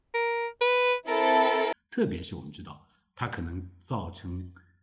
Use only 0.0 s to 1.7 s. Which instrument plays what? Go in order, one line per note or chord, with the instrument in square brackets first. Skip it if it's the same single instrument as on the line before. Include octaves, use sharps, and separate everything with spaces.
[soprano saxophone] A#4
B4
[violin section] C4 E4 A4 [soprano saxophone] A#4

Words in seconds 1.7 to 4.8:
特别是我们知道，它可能造成